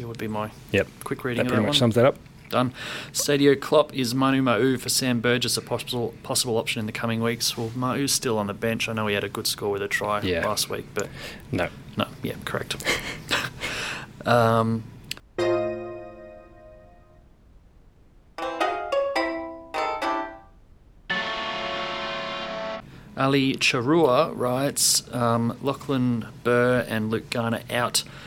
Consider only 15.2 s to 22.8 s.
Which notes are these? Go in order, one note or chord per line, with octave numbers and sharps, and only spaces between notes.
A2 F4 C5 D#5 A#6 D#7
E3 C4
F#4 G#4 D#5 F5
C#5
C4 E4 B5
D#3 G#3 A4
C#4 D4 E4 G4
F#3 A3 F4 F#5 A6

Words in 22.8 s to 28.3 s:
Ali Charua writes um, Lachlan Burr and Luke Garner out.